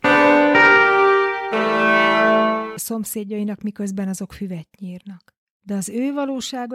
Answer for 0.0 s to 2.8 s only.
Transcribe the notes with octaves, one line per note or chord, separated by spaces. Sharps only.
B3 D4 G#4 C5
G4 A#4
E3 G3 A3